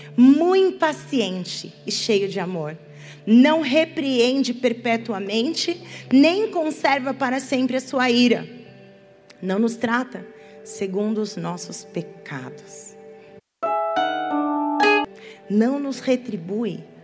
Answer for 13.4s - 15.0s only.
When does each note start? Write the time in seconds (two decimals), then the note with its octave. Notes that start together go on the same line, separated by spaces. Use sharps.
13.63 G#4 E5
13.96 D#3 F#5
14.30 D4
14.80 G#4 G#5